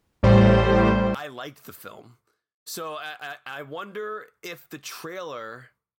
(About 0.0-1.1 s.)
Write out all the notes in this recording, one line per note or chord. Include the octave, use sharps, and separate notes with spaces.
A1 A2 G3 C5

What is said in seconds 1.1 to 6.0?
I liked the film. So I, I wonder if the trailer.